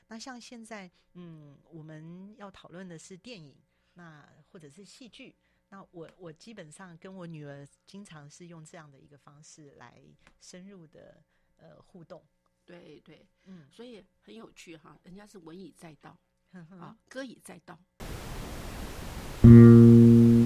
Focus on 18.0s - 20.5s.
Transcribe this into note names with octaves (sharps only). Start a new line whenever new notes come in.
A#2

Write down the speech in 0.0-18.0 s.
那像现在，嗯，我们要讨论的是电影，那或者是戏剧。那我我基本上跟我女儿经常是用这样的一个方式来深入的呃互动，对对，嗯，所以很有趣哈，人家是文以载道啊，歌以载道，